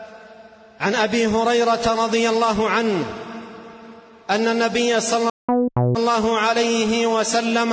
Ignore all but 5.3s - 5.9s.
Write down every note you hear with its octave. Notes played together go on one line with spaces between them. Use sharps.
B3
B2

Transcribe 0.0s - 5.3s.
عن أبي هريرة رضي الله عنه أن النبي صلى